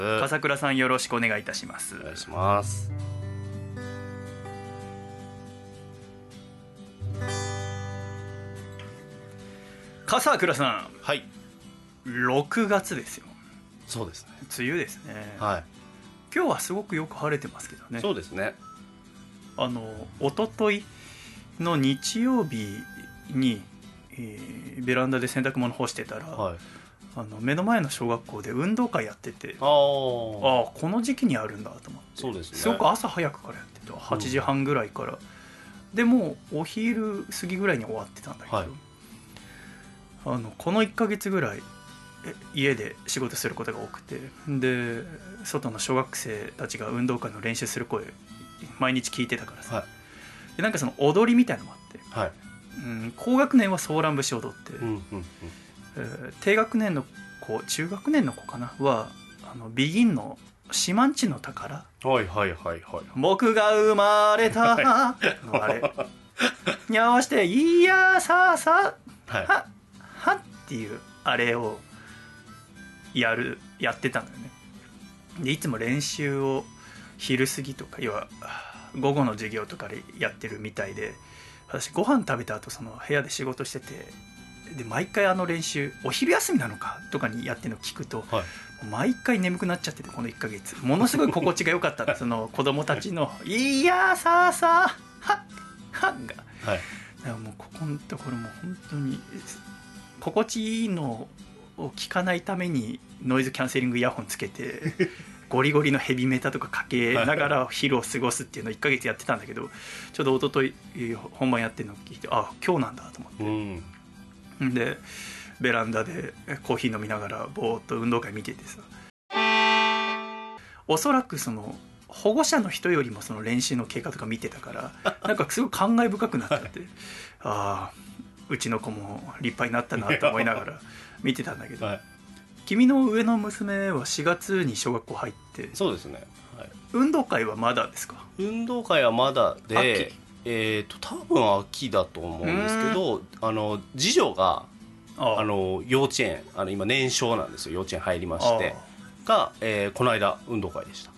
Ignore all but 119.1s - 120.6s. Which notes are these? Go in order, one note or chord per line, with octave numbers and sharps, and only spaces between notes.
A3 G4